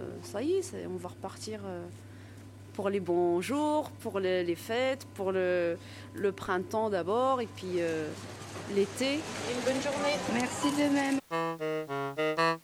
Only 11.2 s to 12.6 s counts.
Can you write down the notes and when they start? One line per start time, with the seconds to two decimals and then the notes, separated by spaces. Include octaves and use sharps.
11.32 E3
11.60 D#3
11.89 C#3
12.17 D#3
12.37 E3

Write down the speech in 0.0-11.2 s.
ça y est, on va repartir pour les bons jours, pour les, fêtes, pour le, le printemps d'abord et puis l'été. Une bonne journée. Merci de même.